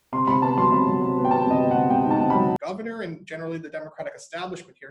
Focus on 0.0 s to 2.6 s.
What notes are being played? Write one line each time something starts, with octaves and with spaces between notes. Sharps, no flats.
C3 C6
C3 B5
B3 A5
F#3 C6
C3 B5
F#3
C3
B3
G5
B3 A5
C3 D#5
B3
C3 F#5
C3 G5
D#4 A5
C3
F#3 B5